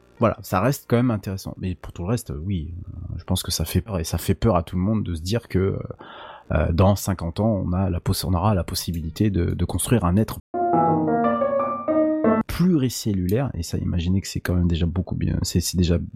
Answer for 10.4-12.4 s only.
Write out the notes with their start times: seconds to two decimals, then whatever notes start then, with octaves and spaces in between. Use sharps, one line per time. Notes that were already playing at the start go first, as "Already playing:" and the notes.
10.54 F4
10.73 E3
10.87 D#3
11.07 A#3
11.24 D5
11.41 C#5
11.59 D6
11.88 D#4
12.24 A3